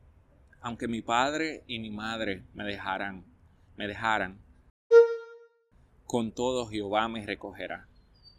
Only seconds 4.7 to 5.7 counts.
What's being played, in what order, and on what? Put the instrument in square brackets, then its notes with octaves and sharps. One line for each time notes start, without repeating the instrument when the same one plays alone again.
[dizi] A#4